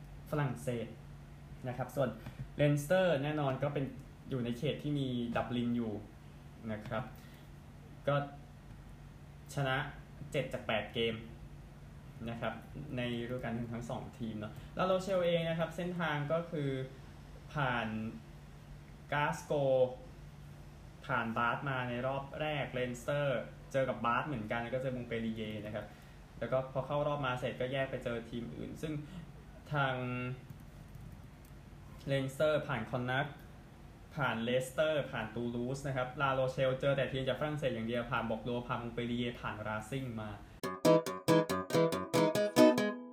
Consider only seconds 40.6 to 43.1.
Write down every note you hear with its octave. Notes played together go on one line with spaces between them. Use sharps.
F#2
E3 G#3 D#4
F#2
E3 G#3 D#4
F#2
E3 G#3 D#4
F#2
E3 G#3 D#4
G#3
B3 D#4 F#4 A4
G#3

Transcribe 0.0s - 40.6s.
ฝรั่งเศสนะครับส่วนเลนสเตอร์แน่นอนก็เป็นอยู่ในเขตที่มีดับลินอยู่นะครับก็ชนะ 7 จาก 8 เกม นะครับในฤดูกาลทั้งทั้งสองทีมเนาะแล้วโรเชลเองนะครับ เส้นทางก็คือผ่านกลาสโกว์ผ่านบาร์สมาในรอบแรกเลนสเตอร์ เจอกับบาร์สเหมือนกันแล้วก็เจอมงเปลลิเย่ร์นะครับแล้วก็พอเข้ารอบมาเสร็จก็แยกไปเจอทีมอื่น ซึ่งทางเลนสเตอร์ผ่านคอนนัคต์ผ่านเลสเตอร์ ผ่านตูลูสนะครับลาโรเชลเจอแต่ทีมจากฝรั่งเศสอย่างเดียว ผ่านบอร์กโดซ์ผ่านมงเปลลิเย่ร์ผ่านราซิ่งมา